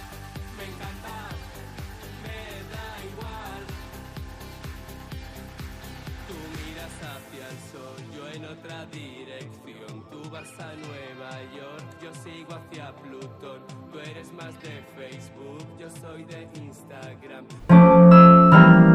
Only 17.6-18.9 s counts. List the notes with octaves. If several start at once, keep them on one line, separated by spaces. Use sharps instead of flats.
F3 A3 C#4 D6
E6
E3 G3 A#3 F6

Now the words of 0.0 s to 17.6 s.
Sol, yo en otra dirección. Tú vas a Nueva York, yo sigo hacia Plutón. Tú eres más de Facebook, yo soy de Instagram.